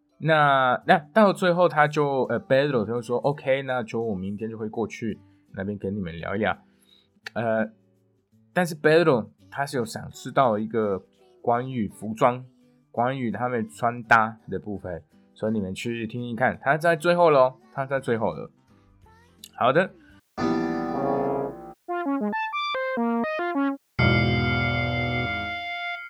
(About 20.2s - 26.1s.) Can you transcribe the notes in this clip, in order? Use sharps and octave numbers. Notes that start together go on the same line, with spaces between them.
A#1 E3 G3 B3 D4
C2 C#3
F4
C#4
G#3
A5
D6
C5
A#3
D#5
F4
C#4
G#1 E2 B2 F5 F6 C7 C#7